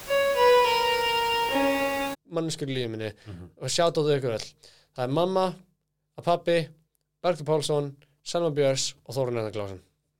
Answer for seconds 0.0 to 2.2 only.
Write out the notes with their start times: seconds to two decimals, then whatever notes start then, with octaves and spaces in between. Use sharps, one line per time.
0.08 C#5
0.36 B4
0.66 A#4
1.51 C#4